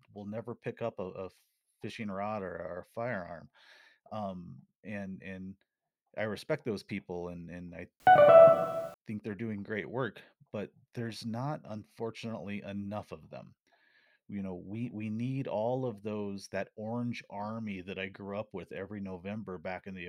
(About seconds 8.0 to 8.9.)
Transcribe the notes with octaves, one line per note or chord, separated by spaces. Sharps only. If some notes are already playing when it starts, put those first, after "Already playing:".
F#5
D5
E5